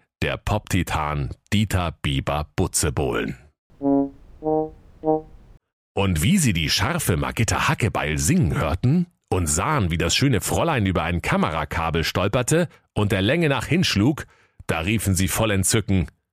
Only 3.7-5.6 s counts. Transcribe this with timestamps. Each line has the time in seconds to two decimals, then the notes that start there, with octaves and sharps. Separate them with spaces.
3.83 C#3
4.43 D#3
5.05 D#3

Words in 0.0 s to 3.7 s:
der Pop-Titan Dieter Bieber Butzebohlen.